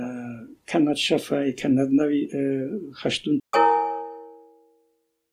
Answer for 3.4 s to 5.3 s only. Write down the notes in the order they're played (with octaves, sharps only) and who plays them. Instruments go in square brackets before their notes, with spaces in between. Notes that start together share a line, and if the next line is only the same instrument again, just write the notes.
[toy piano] E4 A#4 C#5 G#5 D#6